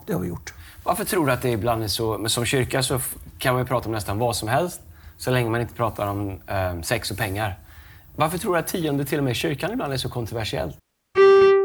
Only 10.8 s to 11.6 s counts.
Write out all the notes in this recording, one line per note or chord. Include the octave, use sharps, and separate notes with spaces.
G4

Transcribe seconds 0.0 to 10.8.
Det har vi gjort. Varför tror du att det ibland är så? Men som kyrka så kan man ju prata om nästan vad som helst så länge man inte pratar om eh, sex och pengar. Varför tror du att tionde till och med i kyrkan ibland är så kontroversiellt?